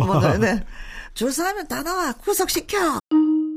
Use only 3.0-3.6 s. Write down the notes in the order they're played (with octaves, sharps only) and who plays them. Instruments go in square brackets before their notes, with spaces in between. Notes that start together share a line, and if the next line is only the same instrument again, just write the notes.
[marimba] D#4